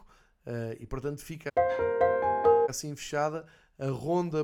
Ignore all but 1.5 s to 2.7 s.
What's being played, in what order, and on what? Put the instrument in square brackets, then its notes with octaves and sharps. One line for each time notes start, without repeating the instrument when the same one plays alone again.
[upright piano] C5 [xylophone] F5
[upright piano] A#4
[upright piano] C5 [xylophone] F5
[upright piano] G#5
[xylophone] A#4 [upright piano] G#5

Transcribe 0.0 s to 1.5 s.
uh, eh, e portanto fica